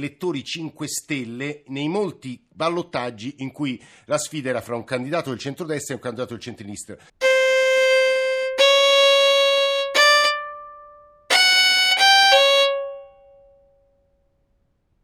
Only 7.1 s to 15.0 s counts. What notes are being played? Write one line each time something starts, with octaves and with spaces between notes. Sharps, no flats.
C5
C#5
D5
F#5
G5
C#5